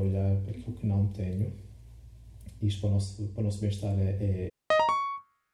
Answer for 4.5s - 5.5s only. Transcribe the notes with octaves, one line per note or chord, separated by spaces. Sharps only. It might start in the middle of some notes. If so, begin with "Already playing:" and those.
D#5
A#5
C#6